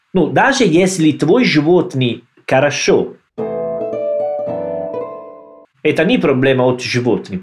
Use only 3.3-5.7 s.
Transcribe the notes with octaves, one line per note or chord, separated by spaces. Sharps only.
E2 C3 E3 A3 C5
E5
D5
F#5
D5
F#2 E3 B3 D4 E5
B4
C5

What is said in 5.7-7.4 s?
это не проблема от животных.